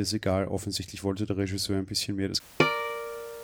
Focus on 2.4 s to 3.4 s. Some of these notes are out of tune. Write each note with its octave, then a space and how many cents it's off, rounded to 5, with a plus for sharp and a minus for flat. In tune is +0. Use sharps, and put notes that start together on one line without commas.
A#4 +0 D5 +0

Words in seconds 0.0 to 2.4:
ist egal. Offensichtlich wollte der Regisseur ein bisschen mehr das